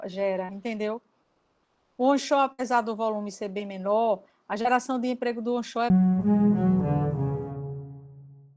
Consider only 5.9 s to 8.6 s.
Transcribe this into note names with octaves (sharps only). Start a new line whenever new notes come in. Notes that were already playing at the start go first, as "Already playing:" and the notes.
Already playing: F#3
E2 B2 G#3
F#3
D3
C#3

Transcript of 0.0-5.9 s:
gera, entendeu? O onshore, apesar do volume ser bem menor, a geração de emprego do onshore é